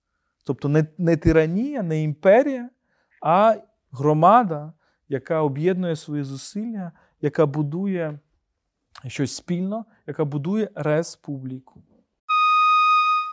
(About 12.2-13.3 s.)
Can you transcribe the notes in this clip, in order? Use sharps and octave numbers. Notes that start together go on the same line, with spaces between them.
D#6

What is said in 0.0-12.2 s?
Тобто не, не тиранія, не імперія, а громада, яка об'єднує свої зусилля, яка будує щось спільно, яка будує республіку.